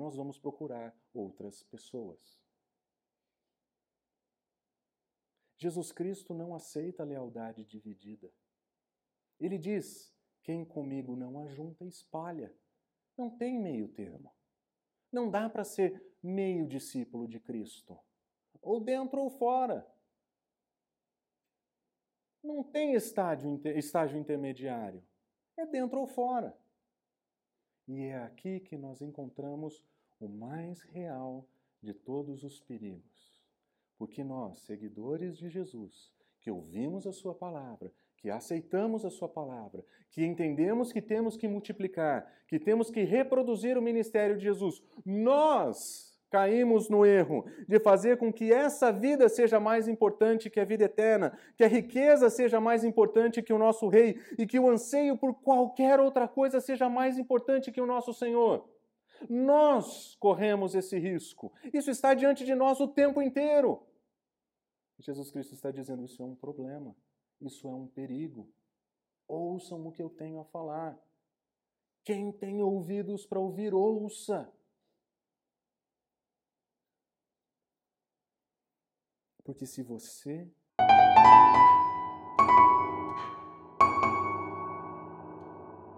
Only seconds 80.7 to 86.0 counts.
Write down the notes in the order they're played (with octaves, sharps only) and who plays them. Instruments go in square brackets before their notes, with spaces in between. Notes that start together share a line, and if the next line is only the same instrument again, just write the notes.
[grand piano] F#5
G5
F#5
A5
B5
A5
B5
C#6
B5
C#6
C#6
C#6